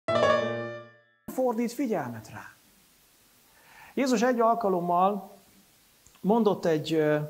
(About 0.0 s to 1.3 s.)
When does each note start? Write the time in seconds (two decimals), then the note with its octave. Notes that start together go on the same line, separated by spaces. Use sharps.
0.08 A#2 E5
0.15 D5
0.23 A#2 C#5
0.30 D5
0.40 A3